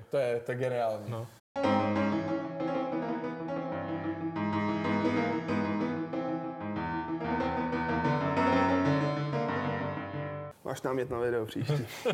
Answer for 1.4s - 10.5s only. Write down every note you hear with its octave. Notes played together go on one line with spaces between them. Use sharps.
C#4
G#2 C4
G#2
G#2 C#4
E3
E3 C#4
E3
E3 C4
C#4
E3 C4
E3 B3
A#3
E3 B3
E3 B3
E3
C#4
E3 C4
G2
E3
E3
E3
G#2
G#2
E3
G#2 B3
E3 B3
E3 A#3
E3
G#2 B3
G#2
E3 B3
E3
E3 C4
E3
E3
G#2
E2
E3
E3
E2 A#3
B3
E2 C4
E2 B3
E2 B3
E2 A#3
D3 B3
F#2
F#2 B3
C4
F#2 B3
F#2 C#4
D3
D3
D3
D3 A#3
G2
B3
D3 A#3
G2
G2
D3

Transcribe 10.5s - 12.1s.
Máš námět na video příště.